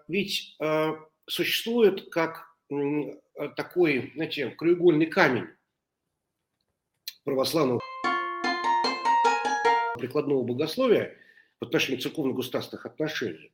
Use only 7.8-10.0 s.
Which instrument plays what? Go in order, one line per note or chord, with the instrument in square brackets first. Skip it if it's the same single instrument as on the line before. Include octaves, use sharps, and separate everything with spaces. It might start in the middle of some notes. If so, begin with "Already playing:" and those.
Already playing: [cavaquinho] C5 C6
F4 C#6
F4 C6
A#5
C5 C6
A#5
A#4 G#5
G#5
A#4 F5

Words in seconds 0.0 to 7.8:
ведь существует как такой, знаете, краеугольный камень православного